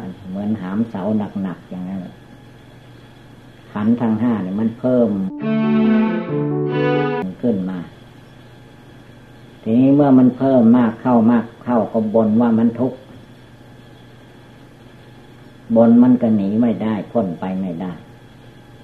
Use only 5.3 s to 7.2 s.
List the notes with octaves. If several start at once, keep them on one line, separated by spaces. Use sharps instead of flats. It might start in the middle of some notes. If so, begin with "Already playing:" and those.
Already playing: D4
D3 A3
F#4
B3
F3
D3
F#4
D3 B3
G#4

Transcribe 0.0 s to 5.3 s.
เหมือนหามเสาหนักๆอย่างนั้นขันทางห้าเนี่ยมันเพิ่ม